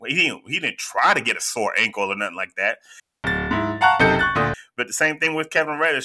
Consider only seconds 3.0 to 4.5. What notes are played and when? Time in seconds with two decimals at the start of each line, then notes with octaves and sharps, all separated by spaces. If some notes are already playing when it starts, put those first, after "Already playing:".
3.24 D1 A6
3.51 G#2 E4
3.81 F5 F#5 A5 A#5 C#6 F#6
4.00 F#1 C3 D#4 A4 G6 C#7
4.19 C#6 F#6 A6
4.35 D2 A#2 D#6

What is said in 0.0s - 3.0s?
He didn't. He didn't try to get a sore ankle or nothing like that.